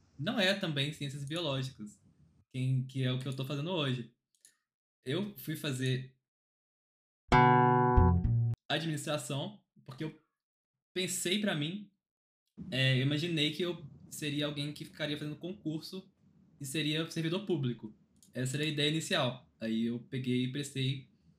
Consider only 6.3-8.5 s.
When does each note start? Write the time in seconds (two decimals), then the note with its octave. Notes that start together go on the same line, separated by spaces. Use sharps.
7.32 B2 D3
7.97 F2 C3
8.24 A#2